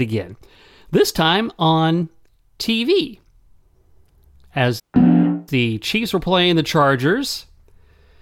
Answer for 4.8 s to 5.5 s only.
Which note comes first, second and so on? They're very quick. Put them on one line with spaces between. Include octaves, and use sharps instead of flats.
B3 F#3 F3 D4